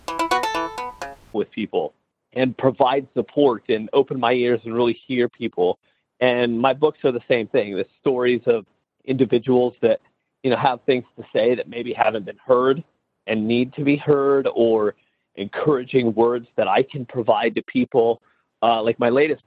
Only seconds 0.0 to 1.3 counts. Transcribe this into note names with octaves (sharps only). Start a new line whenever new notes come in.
E3
E4
B3 F#4
A4
E3
B3
C#3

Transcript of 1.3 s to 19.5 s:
with people, and provide support and open my ears and really hear people. And my books are the same thing. The stories of individuals that you know have things to say that maybe haven't been heard and need to be heard, or encouraging words that I can provide to people. Uh, like my latest